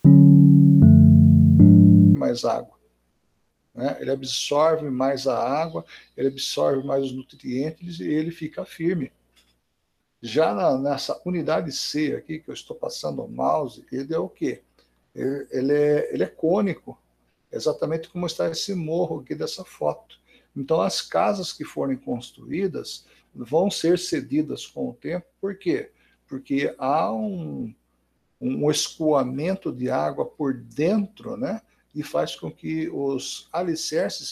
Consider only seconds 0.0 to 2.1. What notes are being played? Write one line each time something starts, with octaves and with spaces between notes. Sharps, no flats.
D3 F#3 C#4
F#2 D3 F3 A3
G#2 F3 G#3 D4